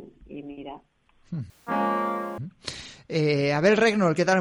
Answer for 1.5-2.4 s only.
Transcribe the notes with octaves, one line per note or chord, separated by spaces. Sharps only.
F3 G#3 A#3 C#4